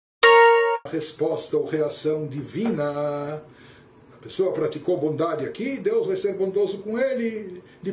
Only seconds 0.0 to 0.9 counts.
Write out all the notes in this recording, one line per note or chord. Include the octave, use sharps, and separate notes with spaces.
A#4 C#5